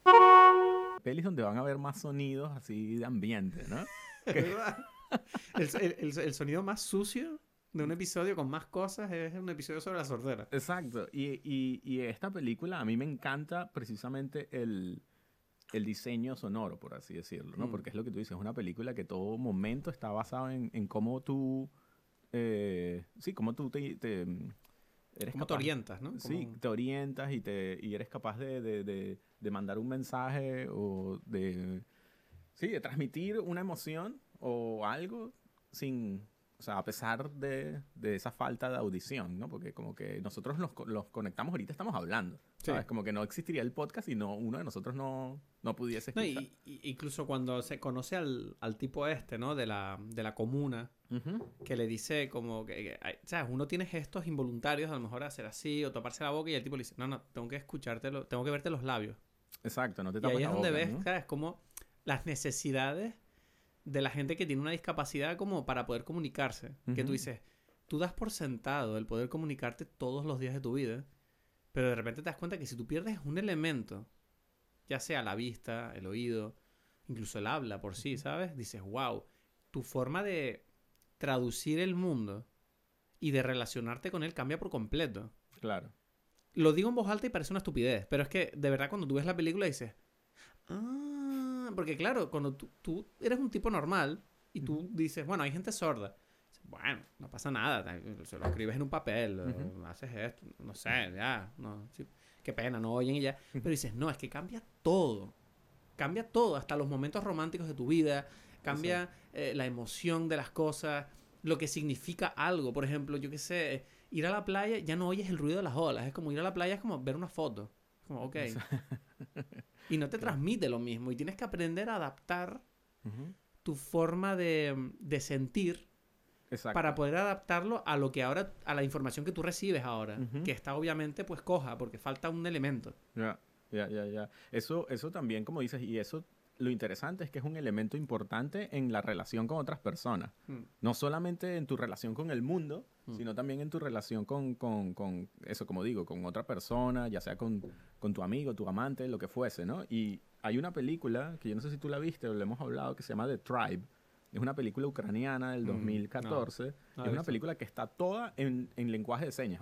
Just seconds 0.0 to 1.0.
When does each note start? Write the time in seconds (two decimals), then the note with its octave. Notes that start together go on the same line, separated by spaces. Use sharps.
0.07 F#4
0.13 A#4
0.19 F#4